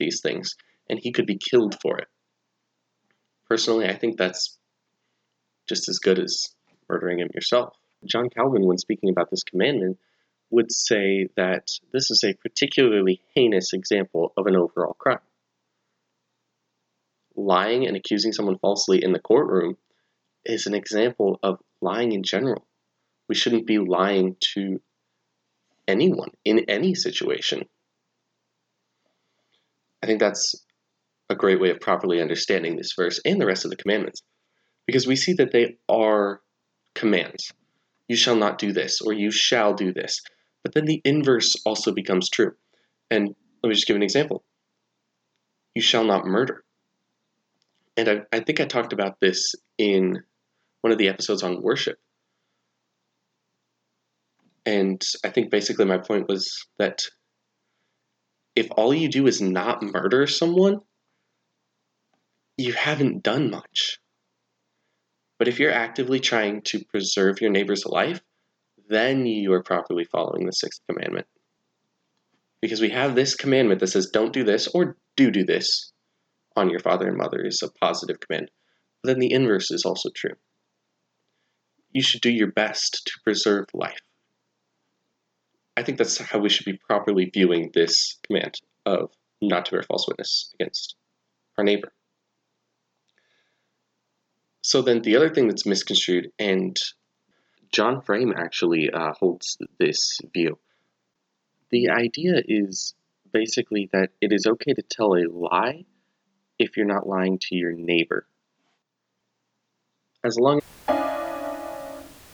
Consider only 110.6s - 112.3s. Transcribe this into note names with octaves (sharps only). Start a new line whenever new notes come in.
C#4 D4 E4 D#5 F5 G#5